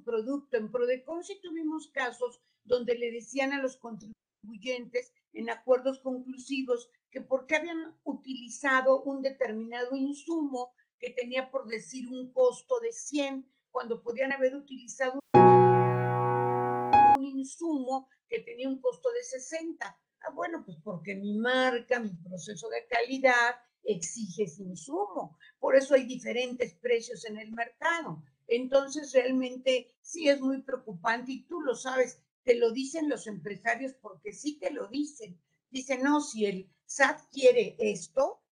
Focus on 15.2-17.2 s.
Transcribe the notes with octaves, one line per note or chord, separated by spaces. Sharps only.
B2 F#3 G#5
G#5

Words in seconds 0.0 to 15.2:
producto. En Prodecon sí tuvimos casos donde le decían a los contribuyentes en acuerdos conclusivos que por qué habían utilizado un determinado insumo que tenía por decir un costo de 100 cuando podían haber utilizado